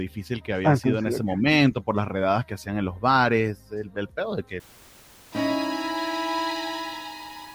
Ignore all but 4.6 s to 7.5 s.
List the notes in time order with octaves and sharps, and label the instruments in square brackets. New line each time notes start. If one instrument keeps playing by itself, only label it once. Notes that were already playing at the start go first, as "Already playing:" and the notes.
[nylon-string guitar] C#4 D#4 [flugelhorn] E4 [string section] G#5 A#5 B5